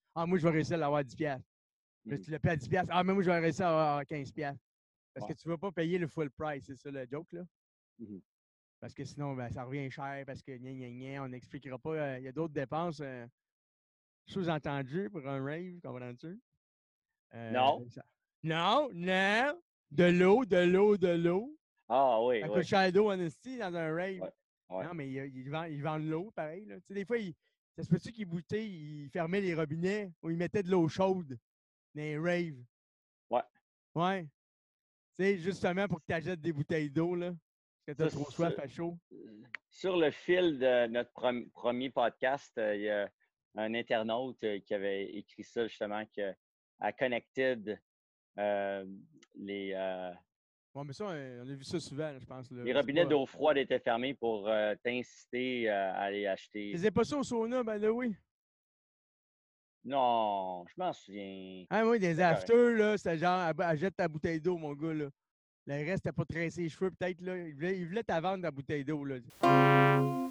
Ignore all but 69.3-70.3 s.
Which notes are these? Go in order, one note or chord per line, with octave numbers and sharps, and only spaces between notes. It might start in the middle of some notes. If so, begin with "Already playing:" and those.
C#3 G3 C4 F4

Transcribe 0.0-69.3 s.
Ah, moi, je vais réussir à l'avoir à 10$. Mais mm. tu le payes à 10$. Ah, mais moi, je vais réussir à l'avoir 15$. Parce que tu ne veux pas payer le full price, c'est ça le joke, là. Mmh parce que sinon, ben, ça revient cher, parce que on n'expliquera pas. Euh, il y a d'autres dépenses euh, sous-entendues pour un rave, comprends-tu? Euh, non. Non, non. De l'eau, de l'eau, de l'eau. Ah oui. Ça coûte cher d'eau, honesty, dans un rave. Non, mais ils, vendent, de l'eau, pareil. Là. des fois, ça se peut-tu qu'ils bouteillent, ils fermaient les robinets ou ils mettaient de l'eau chaude dans les raves? Ouais. Ouais. Tu sais, justement pour que tu achètes des bouteilles d'eau, là. Que trop soif à chaud. Sur le fil de notre premier podcast, euh, il y a un internaute euh, qui avait écrit ça justement que à Connected, euh, les. bon, mais ça, on a vu ça souvent, je pense. Les robinets d'eau froide étaient fermés pour t'inciter à aller acheter. Tu pas ça au sauna, ben là, oui. Non, je m'en souviens. Ah oui, des afters, là, c'était genre, achète ta bouteille d'eau, mon gars, là. Le reste, t'as pas tressé les cheveux, peut-être, là. Il voulait, il voulait vendre la bouteille d'eau, là.